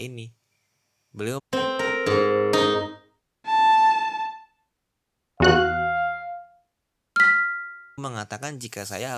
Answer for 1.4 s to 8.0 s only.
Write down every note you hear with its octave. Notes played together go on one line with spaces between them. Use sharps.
C4
A#4
G#2
D#4
A5
E2 F#4 F5 F#6
F6 B6